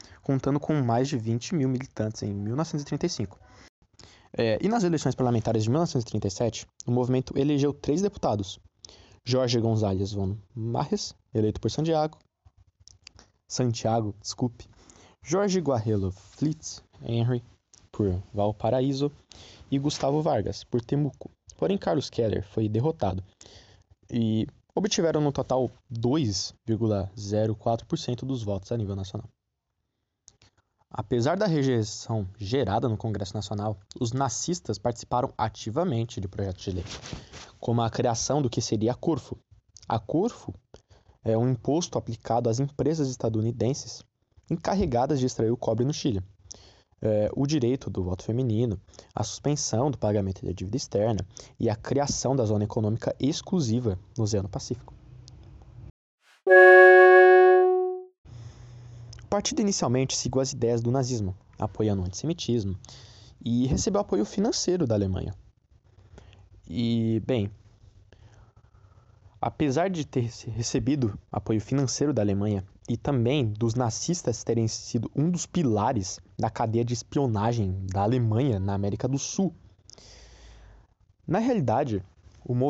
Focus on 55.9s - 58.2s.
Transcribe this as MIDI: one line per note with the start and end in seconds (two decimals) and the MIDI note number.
56.48 58.05 66
56.48 57.61 73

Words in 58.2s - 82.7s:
O partido inicialmente seguiu as ideias do nazismo, apoiando o antissemitismo, e recebeu apoio financeiro da Alemanha. E, bem, apesar de ter recebido apoio financeiro da Alemanha e também dos nazistas terem sido um dos pilares da cadeia de espionagem da Alemanha na América do Sul, na realidade, o,